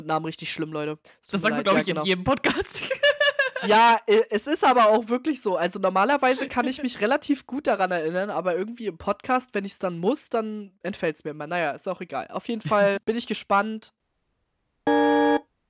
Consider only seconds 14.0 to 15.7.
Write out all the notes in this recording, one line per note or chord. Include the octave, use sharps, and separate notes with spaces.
D4 A#4 G#5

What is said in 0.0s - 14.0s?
Namen richtig schlimm, Leute. Das sagst du, glaube ich, ja, genau. in jedem Podcast. ja, es ist aber auch wirklich so. Also normalerweise kann ich mich relativ gut daran erinnern, aber irgendwie im Podcast, wenn ich es dann muss, dann entfällt es mir immer. Naja, ist auch egal. Auf jeden Fall bin ich gespannt,